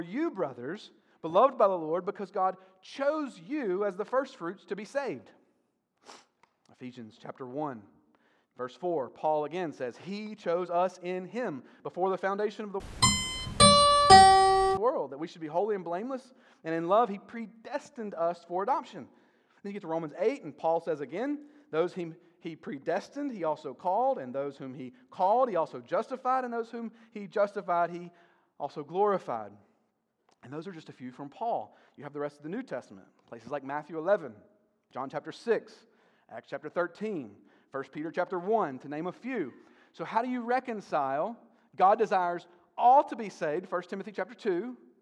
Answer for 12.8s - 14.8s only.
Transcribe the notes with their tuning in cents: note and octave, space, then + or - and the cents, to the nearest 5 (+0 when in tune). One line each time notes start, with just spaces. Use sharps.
C6 -30
D5 -30
G4 -35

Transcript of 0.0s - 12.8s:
you, brothers, beloved by the Lord, because God chose you as the firstfruits to be saved. Ephesians chapter 1, verse 4, Paul again says, He chose us in Him before the foundation of the